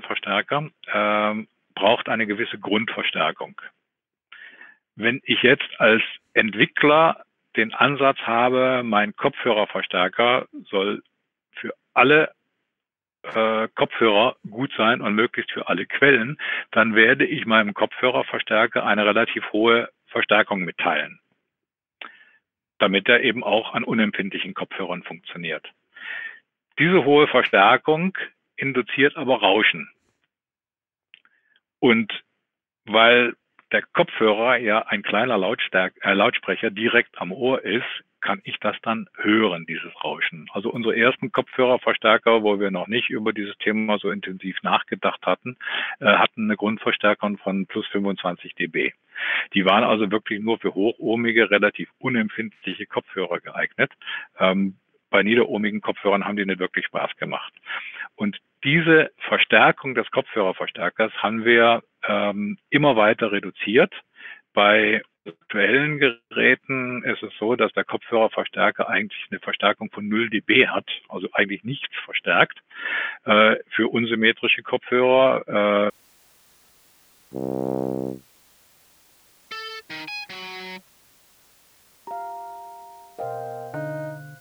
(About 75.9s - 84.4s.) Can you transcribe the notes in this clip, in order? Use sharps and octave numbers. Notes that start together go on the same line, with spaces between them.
C2
A4
D#3
G#5
F#3
G4 F5 A#5
B2 A#4 C5 D#5 F5 G5
D3 D#4 F#6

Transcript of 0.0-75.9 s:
Verstärker, ähm, braucht eine gewisse Grundverstärkung. Wenn ich jetzt als Entwickler den Ansatz habe, mein Kopfhörerverstärker soll für alle äh, Kopfhörer gut sein und möglichst für alle Quellen, dann werde ich meinem Kopfhörerverstärker eine relativ hohe Verstärkung mitteilen, damit er eben auch an unempfindlichen Kopfhörern funktioniert. Diese hohe Verstärkung induziert aber Rauschen. Und weil der Kopfhörer ja ein kleiner Lautstärk äh, Lautsprecher direkt am Ohr ist, kann ich das dann hören, dieses Rauschen. Also unsere ersten Kopfhörerverstärker, wo wir noch nicht über dieses Thema so intensiv nachgedacht hatten, äh, hatten eine Grundverstärkung von plus 25 dB. Die waren also wirklich nur für hochohmige, relativ unempfindliche Kopfhörer geeignet. Ähm, bei niederohmigen Kopfhörern haben die nicht wirklich Spaß gemacht. Und diese Verstärkung des Kopfhörerverstärkers haben wir ähm, immer weiter reduziert. Bei aktuellen Geräten ist es so, dass der Kopfhörerverstärker eigentlich eine Verstärkung von 0 dB hat, also eigentlich nichts verstärkt. Äh, für unsymmetrische Kopfhörer,